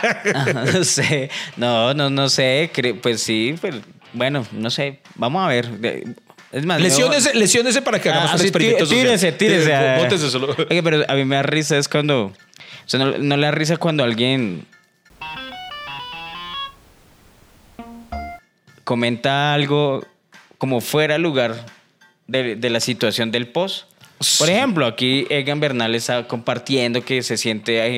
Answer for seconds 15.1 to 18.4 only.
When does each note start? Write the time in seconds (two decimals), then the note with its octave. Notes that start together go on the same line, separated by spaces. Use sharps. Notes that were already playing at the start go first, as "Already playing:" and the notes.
15.21 D#3
15.36 C4
15.52 F#5
15.71 D5
15.87 C#3
15.99 B4
16.12 E3
16.35 F3
16.54 C#5
17.79 A#3
18.12 D2 F5